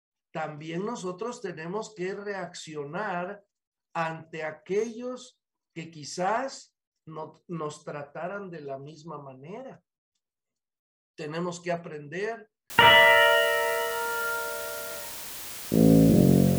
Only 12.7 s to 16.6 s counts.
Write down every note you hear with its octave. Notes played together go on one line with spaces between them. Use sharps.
A#4 D5 E5
A1
F#1